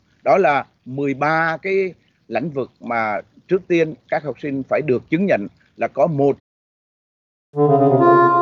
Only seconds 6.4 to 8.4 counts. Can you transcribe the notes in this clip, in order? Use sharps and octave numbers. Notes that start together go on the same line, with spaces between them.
D3
C#3
C#3
C3
F4